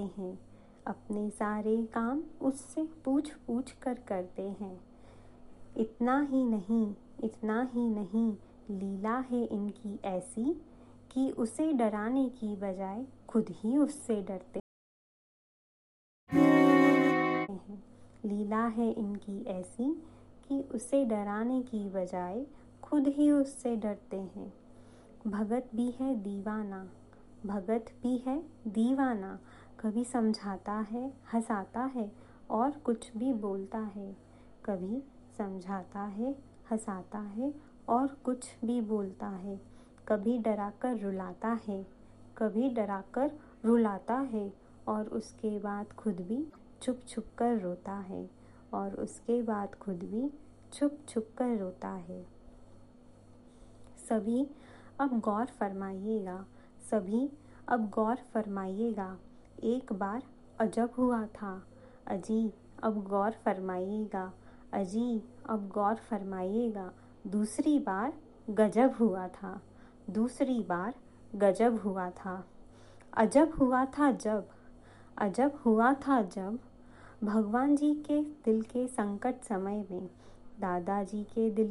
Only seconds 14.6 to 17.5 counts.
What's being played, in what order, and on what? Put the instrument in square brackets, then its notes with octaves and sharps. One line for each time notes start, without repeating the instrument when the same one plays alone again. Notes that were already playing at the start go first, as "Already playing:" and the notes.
[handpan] E3 D#4 [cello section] C4 F#4 [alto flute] C#4